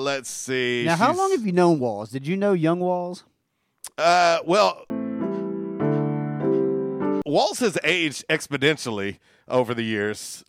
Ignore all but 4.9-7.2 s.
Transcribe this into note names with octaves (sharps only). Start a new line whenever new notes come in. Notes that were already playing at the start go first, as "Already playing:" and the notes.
Already playing: A2 E3 A3 C4
E3 G3 E4
D3 A3 E4 A4
E3 G3 C4 E4 G4
G3 D4 A4